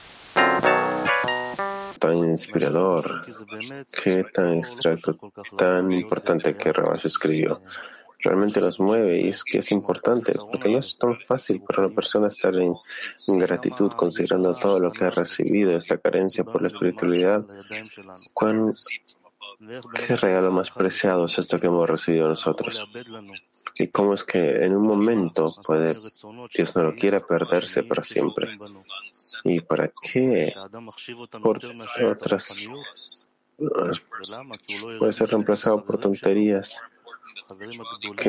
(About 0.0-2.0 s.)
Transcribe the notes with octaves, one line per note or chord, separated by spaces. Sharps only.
F#2 D3 C4 F4 A#5
B1 D#3 F#3 C#5 A5
B4 C#5 D5 F5 G#5
B2 A#5
G3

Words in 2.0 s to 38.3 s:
tan inspirador, qué tan extracto tan importante que Rabas escribió. Realmente nos mueve y es que es importante, porque no es tan fácil para una persona estar en, gratitud considerando todo lo que ha recibido, esta carencia por la espiritualidad. ¿Cuán, ¿Qué regalo más preciado es esto que hemos recibido nosotros? ¿Y cómo es que en un momento puede, Dios no lo quiera, perderse para siempre? ¿Y para qué? Por otras, puede ser reemplazado por tonterías que